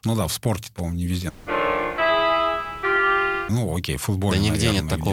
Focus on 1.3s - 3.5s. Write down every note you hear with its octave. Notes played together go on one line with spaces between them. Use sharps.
D#3 F3 A3 C#4 D4 F4
E4 G#4 E5
F4 G4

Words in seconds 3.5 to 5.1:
Ну, окей, в футболе, да нигде наверное, нет такого.